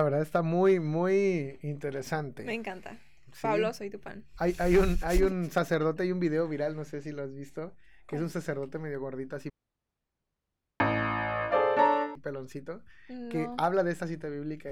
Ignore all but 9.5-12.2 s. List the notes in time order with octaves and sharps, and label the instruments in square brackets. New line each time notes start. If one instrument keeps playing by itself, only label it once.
[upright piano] A1
G#4 A4 C5 D5 F5
D4 A4 C#5 A#5